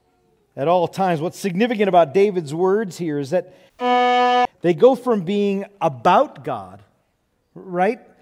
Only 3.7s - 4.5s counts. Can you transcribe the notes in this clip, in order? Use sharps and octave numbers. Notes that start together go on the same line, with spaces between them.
B3